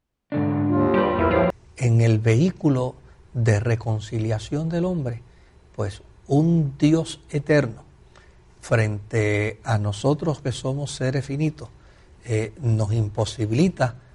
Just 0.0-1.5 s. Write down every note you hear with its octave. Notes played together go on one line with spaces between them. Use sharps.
G#2 D3 D4
D#2 F4
G3 G4 B4
E2 E4 A#4
A2 F3 F4 G4 C5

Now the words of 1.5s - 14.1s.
en el vehículo de reconciliación del hombre, pues un Dios eterno frente a nosotros que somos seres finitos eh, nos imposibilita